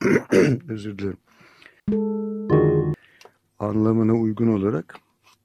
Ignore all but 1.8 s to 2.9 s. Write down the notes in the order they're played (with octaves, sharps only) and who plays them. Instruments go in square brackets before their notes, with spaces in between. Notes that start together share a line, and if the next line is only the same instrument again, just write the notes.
[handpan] G#3 A4
[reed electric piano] F2 D3 D#3 [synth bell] F4 F#4 [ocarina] G#4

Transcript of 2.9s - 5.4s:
anlamına uygun olarak